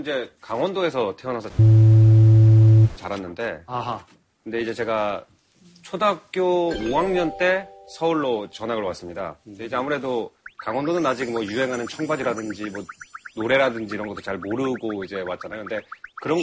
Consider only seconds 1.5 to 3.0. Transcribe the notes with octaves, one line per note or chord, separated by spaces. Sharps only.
A2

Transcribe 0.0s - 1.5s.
이제 강원도에서 태어나서